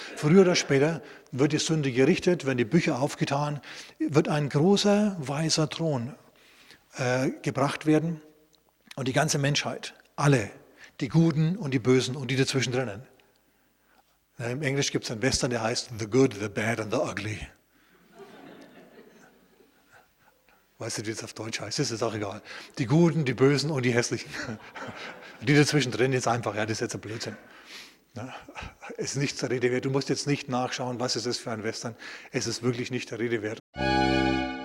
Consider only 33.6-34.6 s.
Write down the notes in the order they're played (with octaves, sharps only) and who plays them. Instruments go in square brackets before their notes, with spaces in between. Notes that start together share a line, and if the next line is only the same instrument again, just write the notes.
[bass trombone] C2 [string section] D5 F#5 G#5